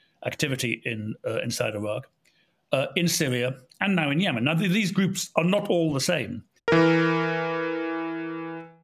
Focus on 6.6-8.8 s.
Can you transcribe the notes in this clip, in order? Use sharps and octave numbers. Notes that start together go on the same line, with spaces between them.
E3 A#4